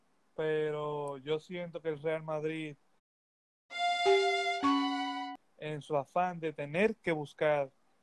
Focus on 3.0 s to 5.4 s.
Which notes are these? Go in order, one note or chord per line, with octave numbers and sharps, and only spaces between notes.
F5
G4 G#5
C#4 F#5 B5 C#6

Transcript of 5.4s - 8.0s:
en su afán de tener que buscar